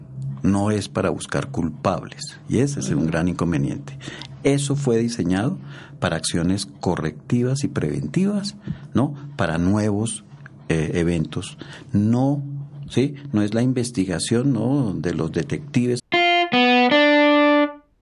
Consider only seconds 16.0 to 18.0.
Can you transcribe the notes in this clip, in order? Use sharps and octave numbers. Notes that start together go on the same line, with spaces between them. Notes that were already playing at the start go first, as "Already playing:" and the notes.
F4
B3
D4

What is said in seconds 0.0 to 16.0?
no es para buscar culpables. Y ese es un gran inconveniente. Eso fue diseñado para acciones correctivas y preventivas, ¿no? Para nuevos eh, eventos, no ¿sí? No es la investigación, ¿no? De los detectives,